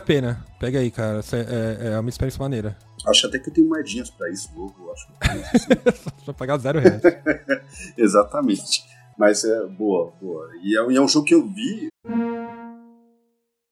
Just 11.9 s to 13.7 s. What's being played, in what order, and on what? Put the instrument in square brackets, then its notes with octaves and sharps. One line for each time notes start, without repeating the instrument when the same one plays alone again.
[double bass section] A#3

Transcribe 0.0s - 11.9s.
pena. Pega aí, cara. É, é, uma experiência maneira. Acho até que eu tenho moedinhas pra isso, novo, acho. Só pagar zero reais. Exatamente. Mas é boa, boa. E é, e é, um jogo que eu vi,